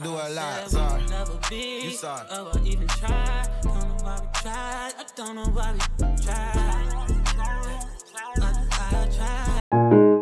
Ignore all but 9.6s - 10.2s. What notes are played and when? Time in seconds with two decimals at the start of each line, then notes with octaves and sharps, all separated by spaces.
9.72 A#2 G#5
9.91 G#3 D#4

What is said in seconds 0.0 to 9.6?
do a lot. Sorry. we'll never be. You sorry. Oh, I even tried. Don't know why we tried. I don't know why we tried. I